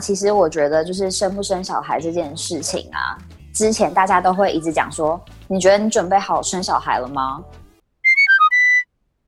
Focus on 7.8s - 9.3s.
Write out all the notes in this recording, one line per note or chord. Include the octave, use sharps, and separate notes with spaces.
C7
C#7
G6
D#6
B6